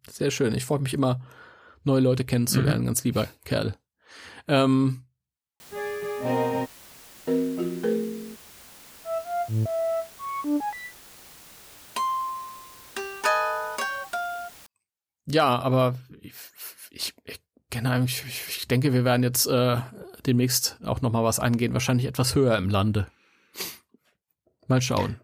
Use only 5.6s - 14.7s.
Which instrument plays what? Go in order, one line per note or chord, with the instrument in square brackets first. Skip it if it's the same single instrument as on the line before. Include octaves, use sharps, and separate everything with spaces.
[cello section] G#4 D5
B2 C4 A#4 D#5
[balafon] E3 C4 F#4 A#4 B4
F3 F4 F#4
A3 G#4 A#4 B4
[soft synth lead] E5
F5
A2
E5
C#6
D4
G#5
B6
[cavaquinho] C6
G4
A4 B4 D#5 G#5
C#5 G5
F5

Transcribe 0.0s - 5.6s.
Sehr schön. Ich freue mich immer, neue Leute kennenzulernen, mhm. ganz lieber Kerl. Ähm,